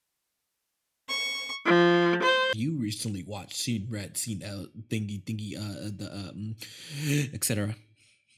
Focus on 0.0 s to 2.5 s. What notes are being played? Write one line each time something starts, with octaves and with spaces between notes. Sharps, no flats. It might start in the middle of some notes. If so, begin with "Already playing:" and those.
C#6
F3
C5